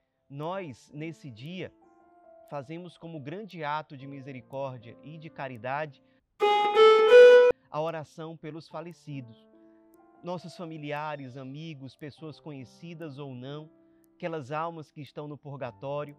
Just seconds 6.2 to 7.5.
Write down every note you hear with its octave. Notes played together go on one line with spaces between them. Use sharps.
G#4
A4
B4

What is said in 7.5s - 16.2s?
a oração pelos falecidos nossos familiares, amigos, pessoas conhecidas ou não, aquelas almas que estão no purgatório.